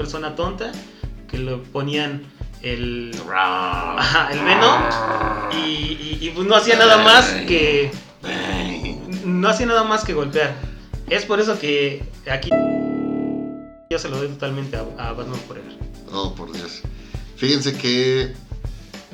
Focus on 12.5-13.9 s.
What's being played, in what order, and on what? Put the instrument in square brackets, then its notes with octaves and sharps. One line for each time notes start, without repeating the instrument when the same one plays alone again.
[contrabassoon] D1 [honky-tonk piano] E5